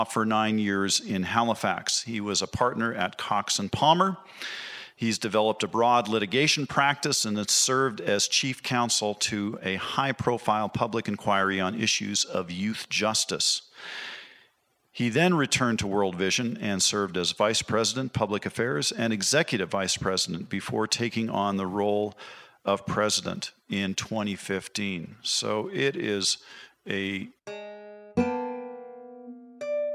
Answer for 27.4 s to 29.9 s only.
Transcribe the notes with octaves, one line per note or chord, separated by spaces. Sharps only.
G#3
A#3 B3 G5 A5
D5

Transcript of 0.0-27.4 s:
for nine years in Halifax. He was a partner at Cox and Palmer. He's developed a broad litigation practice and has served as chief counsel to a high profile public inquiry on issues of youth justice. He then returned to World Vision and served as Vice President, Public Affairs, and Executive Vice President before taking on the role of President in 2015. So it is a,